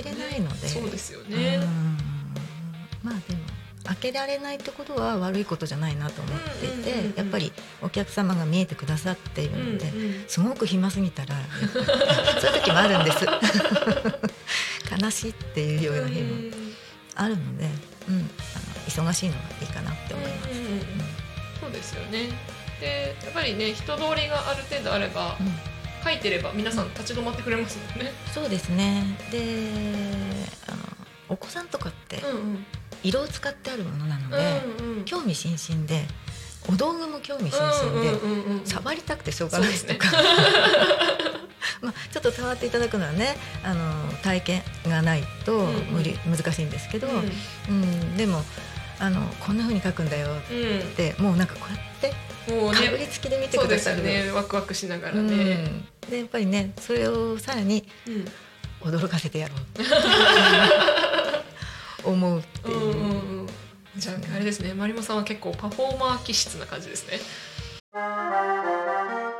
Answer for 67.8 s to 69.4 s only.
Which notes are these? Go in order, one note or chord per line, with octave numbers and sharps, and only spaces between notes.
G#3 G#4
F4
G3 G4
F3 F4
G3 G4
A#3 A#4